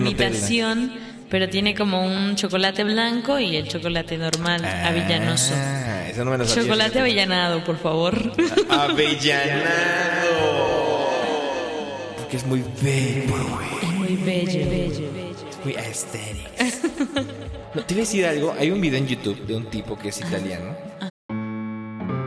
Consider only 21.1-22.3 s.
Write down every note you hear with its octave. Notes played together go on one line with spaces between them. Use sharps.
A2
F#2
C3